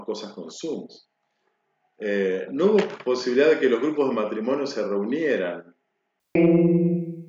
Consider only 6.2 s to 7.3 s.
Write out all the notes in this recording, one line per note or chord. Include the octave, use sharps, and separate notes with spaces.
E3 F3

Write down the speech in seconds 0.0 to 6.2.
cosas con Zooms. Eh, no hubo posibilidad de que los grupos de matrimonio se reunieran,